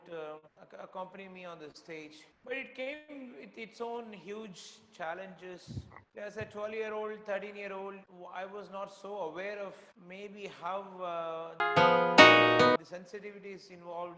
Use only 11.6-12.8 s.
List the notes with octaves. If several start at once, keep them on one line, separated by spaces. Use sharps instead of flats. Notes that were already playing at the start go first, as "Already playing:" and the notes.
Already playing: F4 G#4
F3 B3
A#2 D#4 F#4
B3